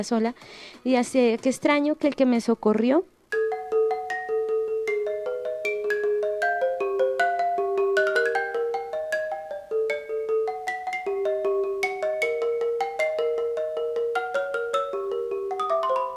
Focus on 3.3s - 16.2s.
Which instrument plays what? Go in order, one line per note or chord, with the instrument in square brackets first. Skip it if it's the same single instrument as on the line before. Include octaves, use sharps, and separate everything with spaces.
[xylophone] A4 G#6
F#5
A4
F#5
F#5 A#6
A4
A4
A4
G#4 C7
D#5
B4
D#5
G#4 D7
G#4
G#6
G#4
D#5
F5 G6
C5
G4
C5
F5 F#6
F5
G4
G4
D#5 F#6
F6
A#4 F#6
G#6
G5 G6
A#4
G5
D#5
D#5 G#6
G5
D5
A4
D5 C#7
A4
A4
F#5
F#5 B6
F#5
C7
G4
D#5
G4
G4
F#5 C#7
D#5
A#4 C#7
A#4
A#4
G5
D#5 C7
A#4
A#4
D#5
A#4
A#4
F#5 F6
C#5 F6
A#4 F6
C#5 E6
G4
A#4
G4
F#5
D#6
E5 D6
C6
C5
B5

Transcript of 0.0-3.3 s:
sola. Y así, qué extraño que el que me socorrió